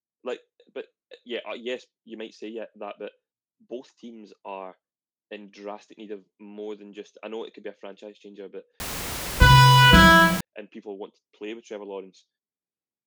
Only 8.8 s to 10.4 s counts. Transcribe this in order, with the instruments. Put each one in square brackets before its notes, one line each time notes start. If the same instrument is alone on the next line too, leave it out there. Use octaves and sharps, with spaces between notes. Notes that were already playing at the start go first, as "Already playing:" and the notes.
[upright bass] C3 [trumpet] B4
[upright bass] F3 F#3 [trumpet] E4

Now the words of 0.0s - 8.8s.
Like, but yeah, uh, yes, you might say yeah that, but both teams are in drastic need of more than just. I know it could be a franchise changer, but